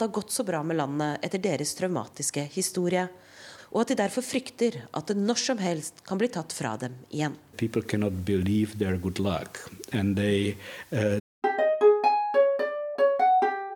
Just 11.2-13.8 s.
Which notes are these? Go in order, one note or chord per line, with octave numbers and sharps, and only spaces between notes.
G4
D#5
G#4
G#5
C#5
D5
C#5
F#5
G4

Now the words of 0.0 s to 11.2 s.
det har gått så bra med landet etter deres traumatiske historie og at de derfor frykter at det når som helst kan bli tatt fra dem igjen. People cannot believe their good luck, and they, uh,